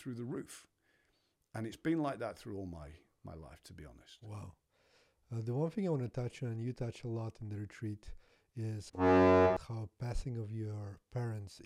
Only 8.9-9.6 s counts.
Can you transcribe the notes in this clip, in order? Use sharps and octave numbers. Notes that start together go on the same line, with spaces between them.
F#2